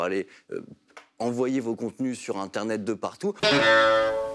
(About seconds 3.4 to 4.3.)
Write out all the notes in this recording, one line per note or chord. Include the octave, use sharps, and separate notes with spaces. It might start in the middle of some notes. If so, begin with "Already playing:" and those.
G#3
C#3
A2